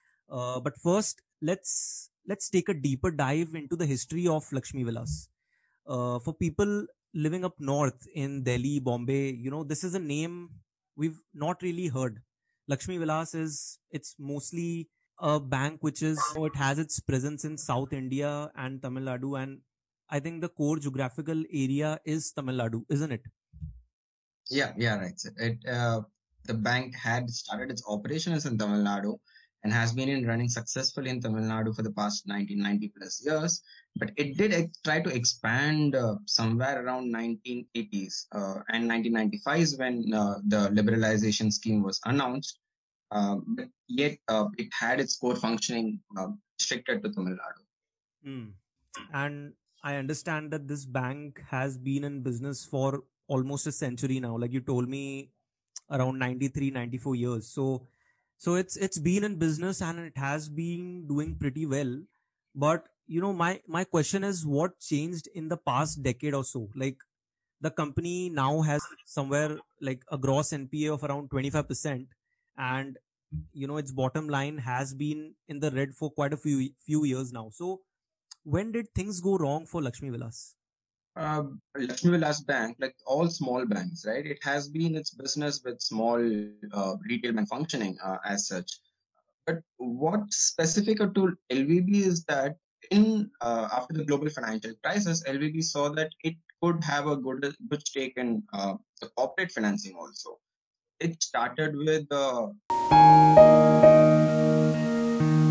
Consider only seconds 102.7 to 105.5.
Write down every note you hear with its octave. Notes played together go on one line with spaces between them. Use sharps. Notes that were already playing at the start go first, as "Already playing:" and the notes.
Already playing: A#5
D#3 G#5
A#3 D#5
D#3 D#5
A#3
A#3
D#3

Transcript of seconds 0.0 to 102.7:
Uh, but first, let's let's take a deeper dive into the history of Lakshmi Vilas. Uh, for people living up north in Delhi, Bombay, you know, this is a name we've not really heard. Lakshmi Vilas is, it's mostly a bank which is, know, it has its presence in South India and Tamil Nadu and I think the core geographical area is Tamil Nadu, isn't it? Yeah, yeah, right. It, uh, the bank had started its operations in Tamil Nadu and has been in running successfully in Tamil Nadu for the past 1990 plus years. But it did ex- try to expand uh, somewhere around 1980s uh, and 1995 is when uh, the liberalization scheme was announced. Um, but yet uh, it had its core functioning uh, restricted to Tamil Nadu. Mm. And I understand that this bank has been in business for almost a century now. Like you told me around 93, 94 years. So, so it's, it's been in business and it has been doing pretty well. But, you know, my, my question is what changed in the past decade or so? Like the company now has somewhere like a gross NPA of around 25% and, you know, its bottom line has been in the red for quite a few, few years now. So, when did things go wrong for Lakshmi Vilas? Uh, Lakshmi Vilas Bank, like all small banks, right? It has been its business with small uh, retail bank functioning uh, as such. But what's specific to LVB is that in uh, after the global financial crisis, LVB saw that it could have a good good stake in uh, the corporate financing also. It started with uh,